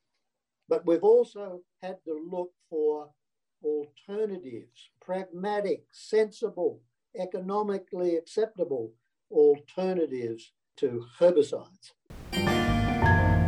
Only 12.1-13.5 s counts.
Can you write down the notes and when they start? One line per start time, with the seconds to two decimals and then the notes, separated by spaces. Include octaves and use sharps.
12.33 G2 F3 G5 A#5 C6
12.47 D3 D#3 A#3 F4 F#5 D6 A6
12.67 G#1 D3
12.88 F3 B3 F#5 D7
13.02 D1 F#2 A#2 D3 E3 G#6
13.18 A1 D#4 C5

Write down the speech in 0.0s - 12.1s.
But we've also had to look for alternatives, pragmatic, sensible, economically acceptable alternatives to herbicides